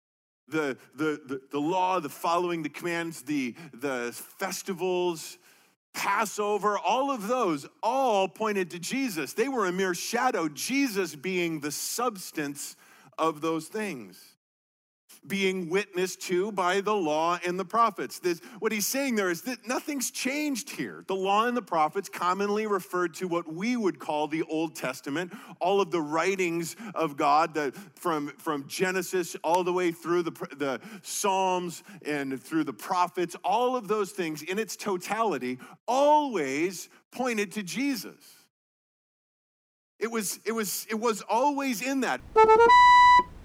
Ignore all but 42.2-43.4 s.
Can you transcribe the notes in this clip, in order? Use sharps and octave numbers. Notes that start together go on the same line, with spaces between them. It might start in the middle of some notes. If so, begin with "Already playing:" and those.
A4
A4
A#4
B5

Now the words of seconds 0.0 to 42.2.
the, the, the, the law, the following the commands, the, the festivals, Passover, all of those all pointed to Jesus. They were a mere shadow, Jesus being the substance of those things being witnessed to by the law and the prophets. This, what he's saying there is that nothing's changed here. The law and the prophets commonly referred to what we would call the Old Testament, all of the writings of God that from, from Genesis all the way through the, the Psalms and through the prophets, all of those things in its totality always pointed to Jesus. It was, it, was, it was always in that.